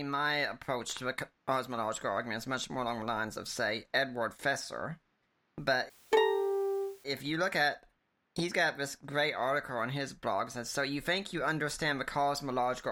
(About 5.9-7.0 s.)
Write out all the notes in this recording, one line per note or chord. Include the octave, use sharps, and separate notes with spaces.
G4 A4 A#5